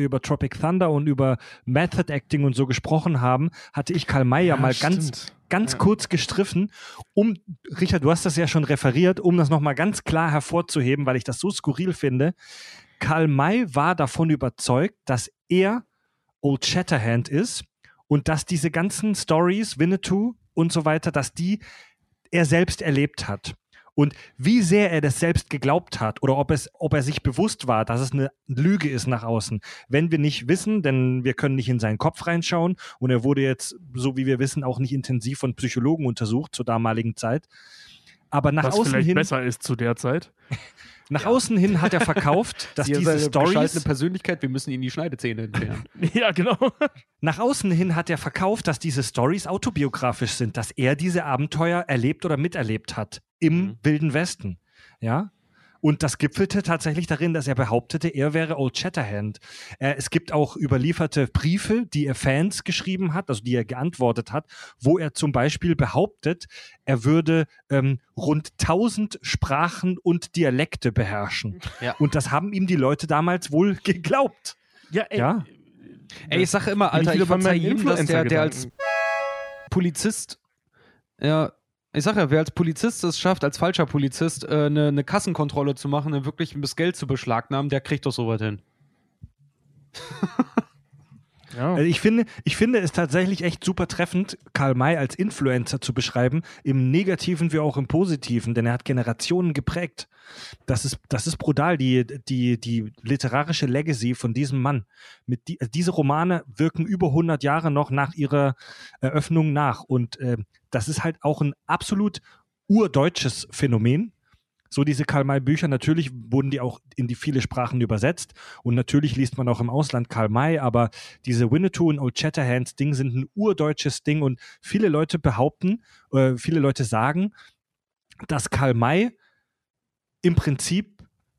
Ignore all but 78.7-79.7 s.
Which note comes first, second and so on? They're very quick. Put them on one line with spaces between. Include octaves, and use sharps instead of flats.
C#5 E5 G#5